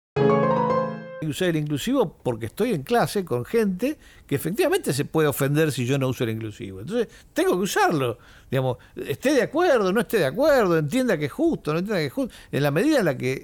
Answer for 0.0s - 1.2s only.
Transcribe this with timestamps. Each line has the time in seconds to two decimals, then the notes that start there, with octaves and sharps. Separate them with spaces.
0.16 C#3 E3 A3 C#4 G#4 G#5
0.30 C#5 C#6
0.43 C5 C6
0.51 A#5
0.56 B4 B5
0.70 C5 C6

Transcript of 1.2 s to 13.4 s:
que usar el inclusivo porque estoy en clase con gente que efectivamente se puede ofender si yo no uso el inclusivo. Entonces, tengo que usarlo. Digamos, esté de acuerdo, no esté de acuerdo, entienda que es justo, no entienda que es justo. En la medida en la que,